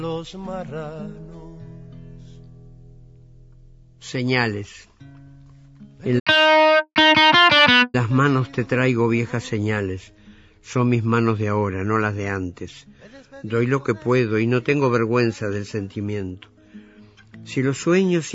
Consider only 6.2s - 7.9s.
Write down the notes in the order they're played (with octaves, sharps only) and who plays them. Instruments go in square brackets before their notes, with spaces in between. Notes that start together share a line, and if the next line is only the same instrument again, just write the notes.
[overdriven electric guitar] D#4
D#4
D#4
F4
D4
B3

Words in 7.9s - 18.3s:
las manos te traigo viejas señales. Son mis manos de ahora, no las de antes. Doy lo que puedo y no tengo vergüenza del sentimiento. Si los sueños